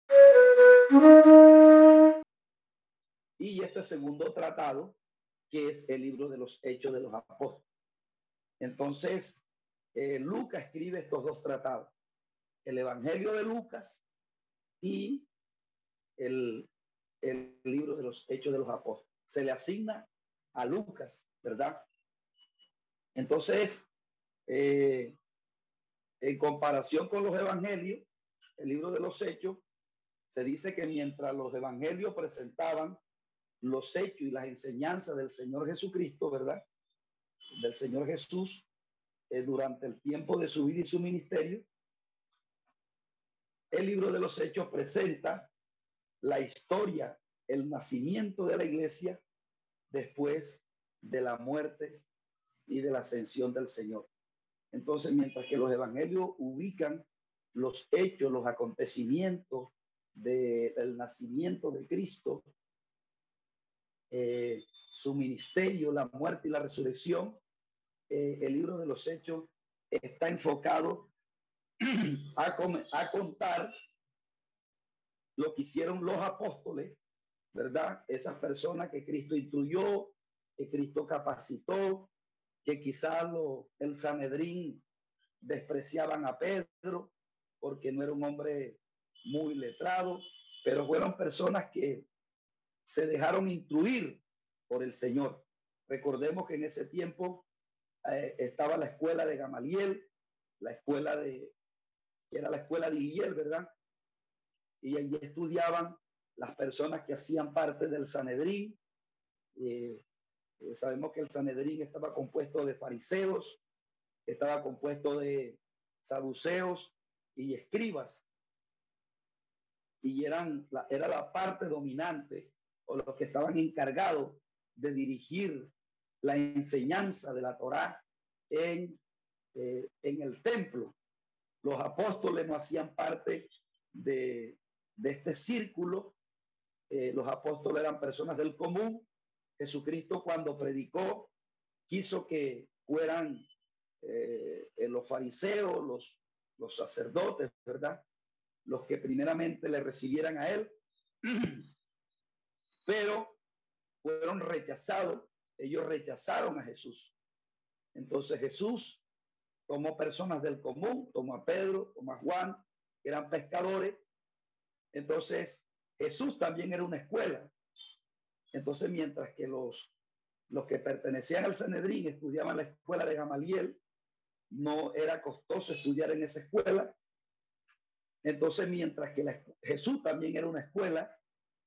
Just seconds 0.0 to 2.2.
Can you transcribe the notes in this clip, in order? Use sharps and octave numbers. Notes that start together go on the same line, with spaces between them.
C#5
B4
B4
C#4
D#4
D#4